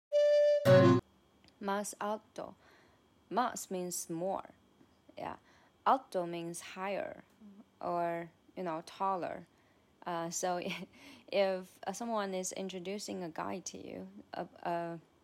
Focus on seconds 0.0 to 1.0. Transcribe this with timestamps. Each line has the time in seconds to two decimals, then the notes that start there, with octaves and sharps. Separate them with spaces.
0.12 D5
0.65 A2 C3 F#3 C#5
0.82 F4